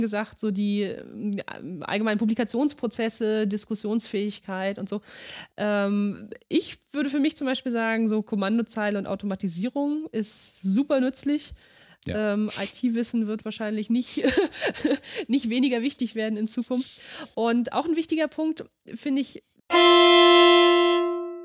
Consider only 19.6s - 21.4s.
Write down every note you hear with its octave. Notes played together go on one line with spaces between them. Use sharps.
F4 E5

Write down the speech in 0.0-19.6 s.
gesagt, so die äh, allgemeinen Publikationsprozesse, Diskussionsfähigkeit und so. Ähm, ich würde für mich zum Beispiel sagen, so Kommandozeile und Automatisierung ist super nützlich. Ja. Ähm, IT-Wissen wird wahrscheinlich nicht, nicht weniger wichtig werden in Zukunft. Und auch ein wichtiger Punkt, finde ich,